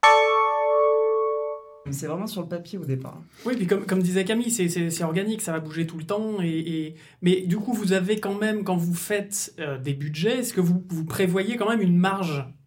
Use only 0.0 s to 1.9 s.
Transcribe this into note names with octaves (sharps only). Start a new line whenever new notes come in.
A4 D5 C#6